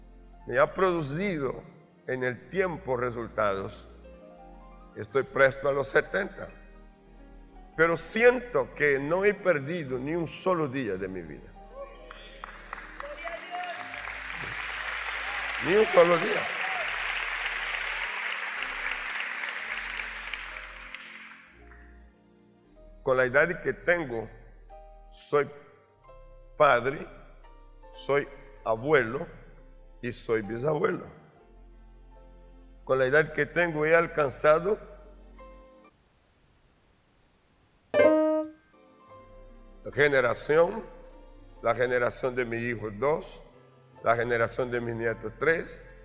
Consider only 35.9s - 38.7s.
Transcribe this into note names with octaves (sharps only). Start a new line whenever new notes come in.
D5
C5
D#4